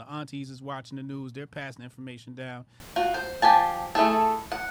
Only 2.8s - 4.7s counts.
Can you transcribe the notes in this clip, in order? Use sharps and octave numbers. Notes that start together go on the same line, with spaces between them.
F4 F#4
C5
F3 G4 G#5 A5
A3 E4 G#4 A4
F#5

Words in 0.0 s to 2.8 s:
The aunties is watching the news. They're passing information down.